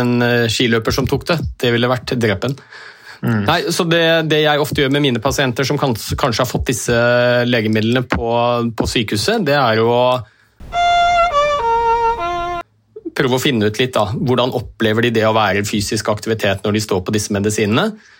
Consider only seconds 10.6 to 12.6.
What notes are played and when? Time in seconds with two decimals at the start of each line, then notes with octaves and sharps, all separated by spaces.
10.73 F5
11.32 D5
11.62 A#4
12.20 F4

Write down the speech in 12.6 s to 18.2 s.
prøve å finne ut litt da, hvordan opplever de det å være i fysisk aktivitet når de står på disse medisinene.